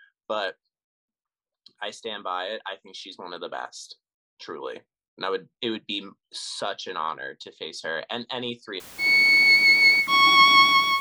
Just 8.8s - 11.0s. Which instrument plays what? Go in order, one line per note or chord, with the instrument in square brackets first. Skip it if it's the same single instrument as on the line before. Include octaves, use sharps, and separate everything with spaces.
[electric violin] C#7
C#6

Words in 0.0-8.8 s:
But I stand by it. I think she's one of the best, truly and I would it would be such an honor to face her and any three